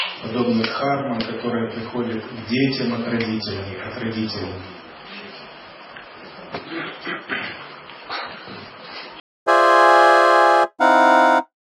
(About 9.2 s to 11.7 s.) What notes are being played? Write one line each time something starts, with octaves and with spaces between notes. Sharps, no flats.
F4 G#4 C5 D5 E5 G#5
C4 D#4 E4 F5 F#5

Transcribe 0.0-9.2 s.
подобно карма, которая приходит к детям от родителей, от родителей.